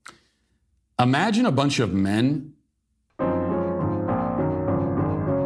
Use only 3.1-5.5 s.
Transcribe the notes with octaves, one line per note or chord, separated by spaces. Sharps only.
F#2 F3 C4 D#4
F#2 F3 G#3 C#4
G#2 F3 C4
A#1 A#2 F3 C4
F#2 D#3 F#3
G#1 F#2 C#3 F3
G#1 F#2 D#3 G#3
C#3 F#3 C#4